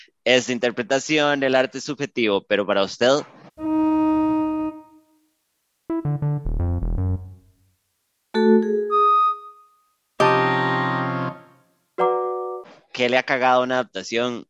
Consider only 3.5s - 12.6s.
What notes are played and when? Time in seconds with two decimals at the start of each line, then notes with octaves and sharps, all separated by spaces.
3.62 D#4
5.90 E4
6.05 D3
6.22 D3
6.45 D#1
6.59 F2
6.82 E1
6.98 F#2
8.34 A3 F#4 A4
8.63 G#4
8.91 D#6
10.20 C3 F3 C#4 D#4 G4 D#5 A5 D#6
11.98 F#4 B4 D5 F#5 A#5 D6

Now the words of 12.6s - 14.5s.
¿qué le ha cagado una adaptación?